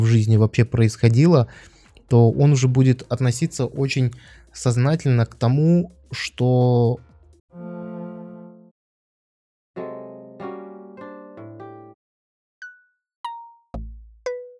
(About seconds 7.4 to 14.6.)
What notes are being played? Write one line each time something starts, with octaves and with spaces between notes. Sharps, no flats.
F3 A3
C3 F#3 G#3 A4
G3 A#3 C#4 F#4
D4 C5
A2
G4
F#6
A#5
A1
B4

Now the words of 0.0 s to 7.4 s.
в жизни вообще происходило, то он уже будет относиться очень сознательно к тому, что